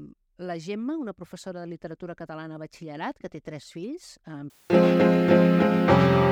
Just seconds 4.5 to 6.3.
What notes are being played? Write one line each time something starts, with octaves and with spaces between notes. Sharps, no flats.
F3 G#3 C4
F3 G#3 C4
F3 G#3 C4
F3 G#3 C4
F2 C3 G3 C#4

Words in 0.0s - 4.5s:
la Gemma, una professora de literatura catalana a batxillerat, que té tres fills, eh, em